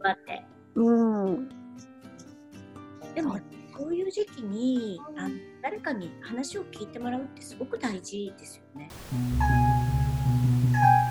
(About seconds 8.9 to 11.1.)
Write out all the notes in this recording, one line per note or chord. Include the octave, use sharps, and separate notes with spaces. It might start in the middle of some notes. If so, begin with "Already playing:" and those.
B2
C#2
G#5
B2
B2
C#2
C#2
B2
B2
B2
G#5
B2 G5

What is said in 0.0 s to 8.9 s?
あって。うん。でもそういう時期にあの誰かに話を聞いてもらうってすごく大事ですよね。